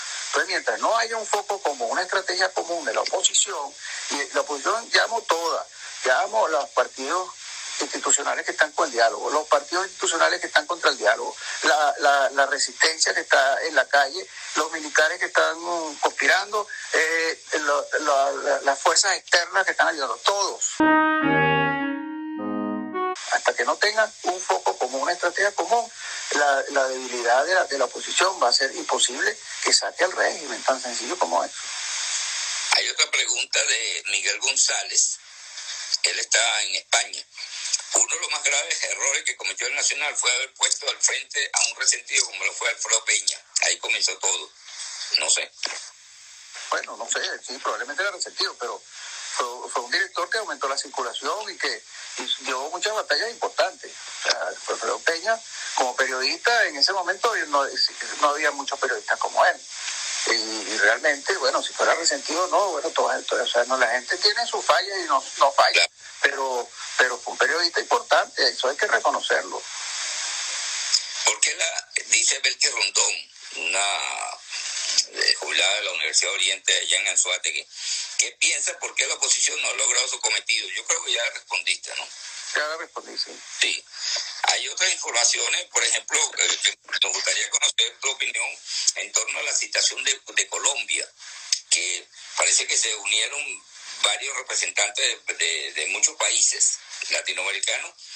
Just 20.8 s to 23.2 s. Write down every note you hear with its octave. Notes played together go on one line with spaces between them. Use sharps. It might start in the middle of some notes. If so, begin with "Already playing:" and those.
Already playing: D#4
D#2 D#3 B3 C#4
D#4
G#2 G#3 B3
F#4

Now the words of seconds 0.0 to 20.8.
Entonces, mientras no haya un foco común, una estrategia común de la oposición, y la oposición llamo toda, llamo a los partidos institucionales que están con el diálogo, los partidos institucionales que están contra el diálogo, la, la, resistencia que está en la calle, los militares que están conspirando, eh, las fuerzas externas que están ayudando, todos,